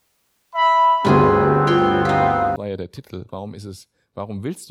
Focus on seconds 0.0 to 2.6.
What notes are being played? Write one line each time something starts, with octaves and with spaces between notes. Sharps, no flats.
E5 B5
G1 D2 G2 B3 C4 D4 F4 G#4
F4 C#5 G5 C6
D#4 G4 F5